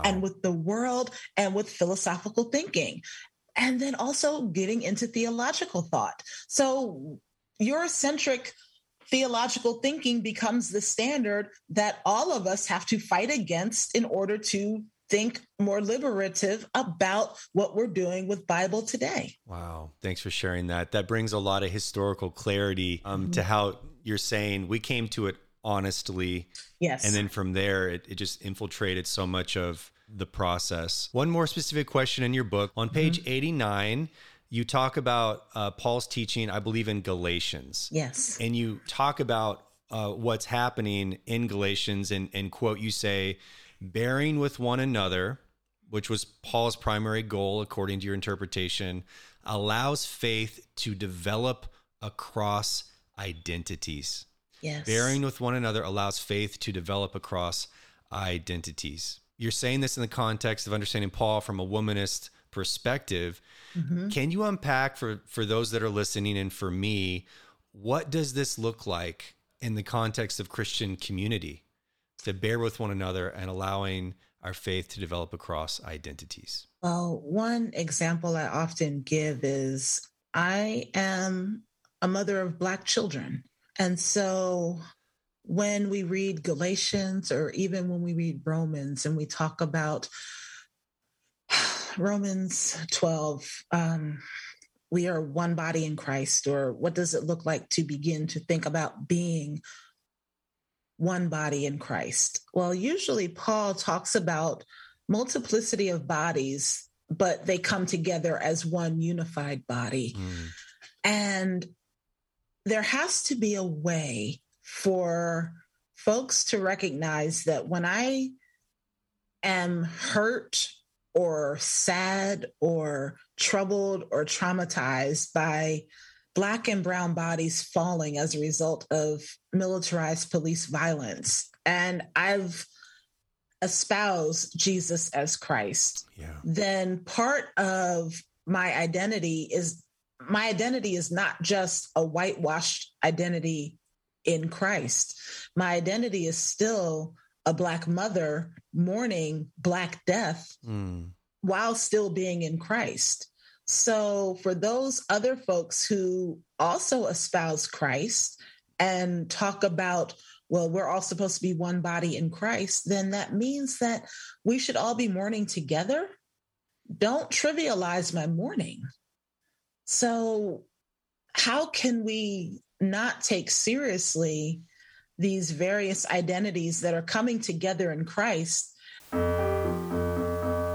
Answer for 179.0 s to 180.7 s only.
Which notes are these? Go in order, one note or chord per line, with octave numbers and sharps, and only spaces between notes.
F2
G4
F3
F2
F2
F2